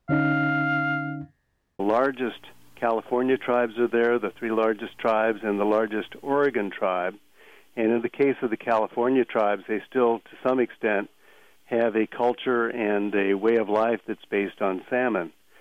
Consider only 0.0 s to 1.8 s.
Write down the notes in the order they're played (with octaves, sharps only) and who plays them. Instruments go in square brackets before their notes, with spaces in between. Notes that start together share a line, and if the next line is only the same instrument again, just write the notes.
[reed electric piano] D3 C#4 D#4 [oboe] F5